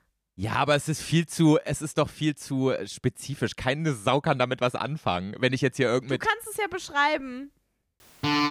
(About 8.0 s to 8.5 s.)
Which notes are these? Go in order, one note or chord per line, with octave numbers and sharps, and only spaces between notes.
D3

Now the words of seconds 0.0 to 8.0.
Ja, aber es ist viel zu, es ist doch viel zu spezifisch. Keine Sau kann damit was anfangen. Wenn ich jetzt hier Du irgendwie. kannst es ja beschreiben.